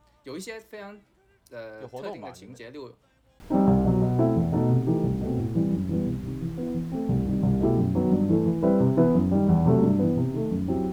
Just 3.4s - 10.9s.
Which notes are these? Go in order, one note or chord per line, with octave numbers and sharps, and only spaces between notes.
G3 C4 D#4
C2
B2 F#3
B2
A3 C4 E4
E2
B2 A3 D#4 A4
C3
E3 A3 D#4 G4
C2
B2 A3 C4
A2
E3 G3 C4
F#2
E3 G3 B3
C2
C3 D#3
E3
B3 E4
E3
A3 C4
C2
C3 D#3 G3
C2
B2 A3 E4 G4
F#2
D#3 F#3 B3
G2
E3 A3
E3
G3 C4 E4 B4
C3
E3 B3 E4
F#2
D#3 G3
E2
C3 F#3 A3
G2
E3 B3
C3
D#3 A3
F#2
F#3 C4 E4 G4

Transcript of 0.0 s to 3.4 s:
有一些非常呃有活特定的情节，例如